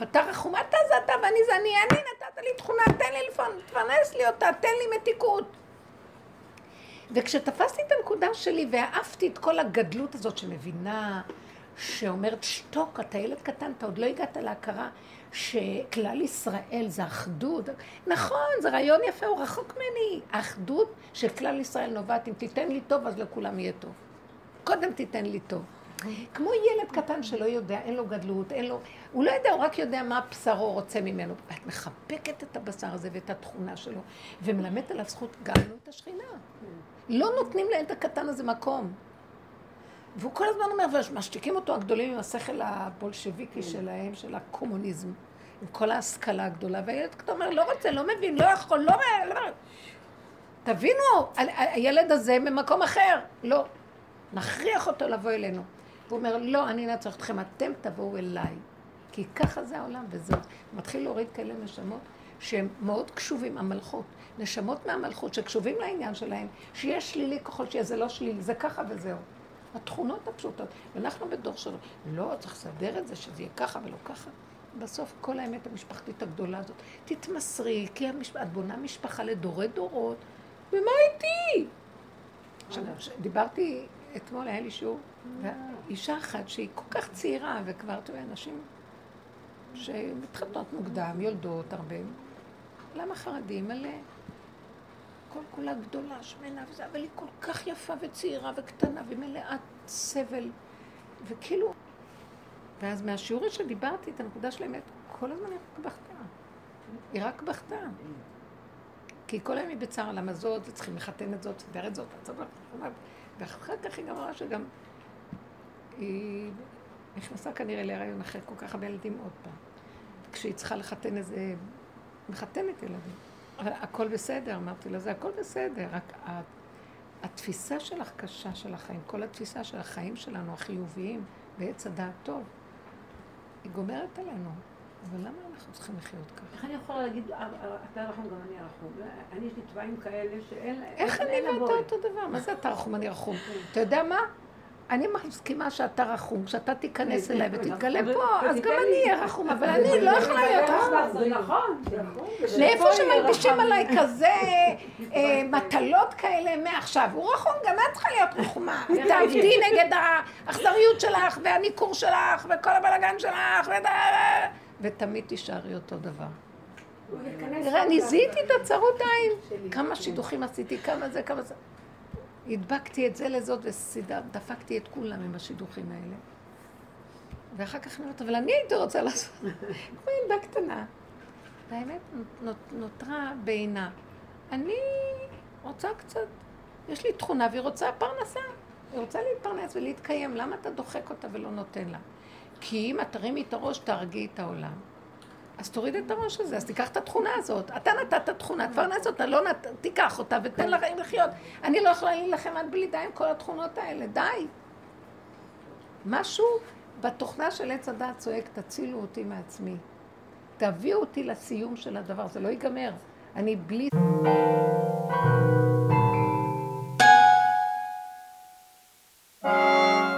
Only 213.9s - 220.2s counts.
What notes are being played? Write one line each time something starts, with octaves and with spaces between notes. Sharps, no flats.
D#3 F3
A#4 B4 D5 F5 G5 A5
B4 C5 A#5 B5 C#6 G6
B2 D#3 B4 F#6
D#1 C3 A5 B5 C7 E7
E6 D7 D#7
F#5 G#5
F#3 G#3 C#4 E5 F5